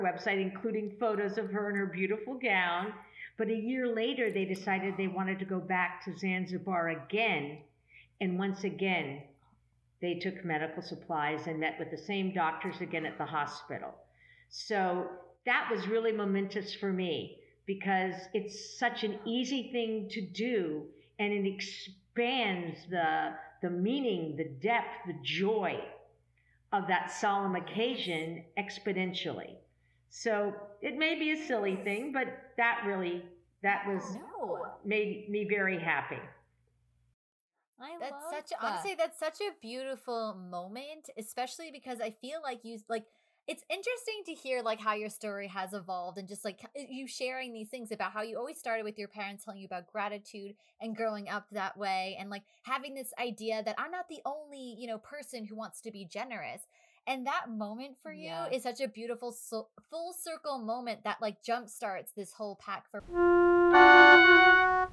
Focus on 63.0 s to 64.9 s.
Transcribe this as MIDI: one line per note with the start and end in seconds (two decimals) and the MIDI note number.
63.11 64.55 65
63.73 64.15 62
63.73 64.15 66
63.73 64.15 74
63.73 64.65 78
64.24 64.83 66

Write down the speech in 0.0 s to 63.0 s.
website, including photos of her in her beautiful gown, but a year later they decided they wanted to go back to Zanzibar again. And once again, they took medical supplies and met with the same doctors again at the hospital. So that was really momentous for me because it's such an easy thing to do and it expands the, the meaning, the depth, the joy of that solemn occasion exponentially. So it may be a silly thing, but that really that was No. made me very happy. I That's love such that. honestly that's such a beautiful moment, especially because I feel like you like it's interesting to hear like how your story has evolved and just like you sharing these things about how you always started with your parents telling you about gratitude and growing up that way and like having this idea that I'm not the only, you know, person who wants to be generous. And that moment for you Yeah. is such a beautiful so- full circle moment that like jumpstarts this whole pack for